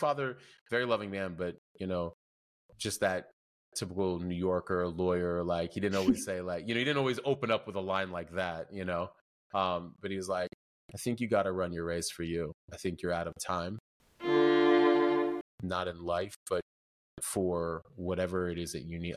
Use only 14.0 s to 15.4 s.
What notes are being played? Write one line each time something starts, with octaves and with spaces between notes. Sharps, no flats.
D3 F4